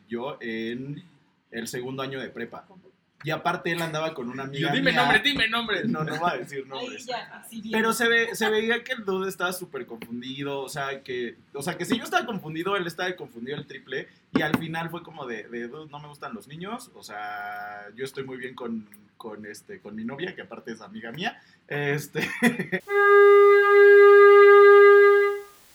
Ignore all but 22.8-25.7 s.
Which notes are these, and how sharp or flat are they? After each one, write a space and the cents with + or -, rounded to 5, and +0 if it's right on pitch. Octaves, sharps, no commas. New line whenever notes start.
G#4 -45